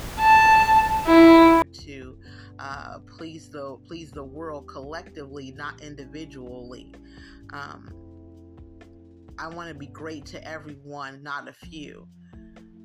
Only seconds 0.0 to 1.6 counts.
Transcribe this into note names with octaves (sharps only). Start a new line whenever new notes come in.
A5
E4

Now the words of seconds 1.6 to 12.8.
to uh, please the please the world collectively, not individually. Um, I want to be great to everyone, not a few.